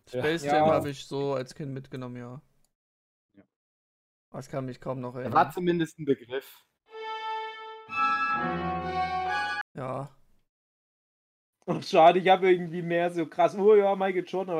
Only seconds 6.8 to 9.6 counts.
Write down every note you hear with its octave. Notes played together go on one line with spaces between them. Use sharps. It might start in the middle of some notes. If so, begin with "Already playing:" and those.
A4
G#5 D6 E6
E2 F3 F#4
F#4 F#5 G5
G#5 D6 F#6 G#6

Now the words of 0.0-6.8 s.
Space Ja. Jam habe ich so als Kind mitgenommen, ja. Ja. Aber ich kann mich kaum noch Er war erinnern. zumindest ein Begriff.